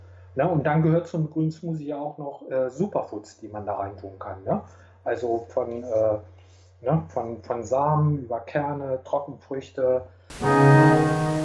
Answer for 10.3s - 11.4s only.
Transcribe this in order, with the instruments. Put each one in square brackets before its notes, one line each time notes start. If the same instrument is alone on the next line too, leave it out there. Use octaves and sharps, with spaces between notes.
[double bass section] C#3 [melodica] B3 D#4 G#4 D#5
[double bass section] D#3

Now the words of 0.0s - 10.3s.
Ne? Und dann gehört zum grünen Smoothie ja auch noch äh, Superfoods, die man da reintun kann. Ne? Also von, äh, ne? von, von Samen über Kerne, Trockenfrüchte,